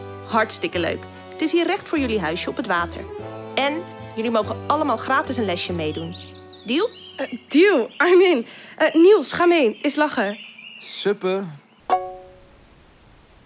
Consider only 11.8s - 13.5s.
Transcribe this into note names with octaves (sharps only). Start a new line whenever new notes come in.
F#4 C#5 F#5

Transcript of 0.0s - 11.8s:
Hartstikke leuk. Het is hier recht voor jullie huisje op het water. En jullie mogen allemaal gratis een lesje meedoen. Deal? Uh, deal, I'm in. Uh, Niels, ga mee. Is lachen. Suppen?